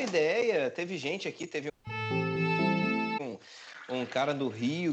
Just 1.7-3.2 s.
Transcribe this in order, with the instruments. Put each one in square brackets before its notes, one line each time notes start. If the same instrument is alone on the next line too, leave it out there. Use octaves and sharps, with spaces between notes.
[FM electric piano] A2 [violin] A4
[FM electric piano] E3 C4 G4
[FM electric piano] E3 [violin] A4
[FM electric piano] G3 C4 E4
[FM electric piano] A3 [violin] A4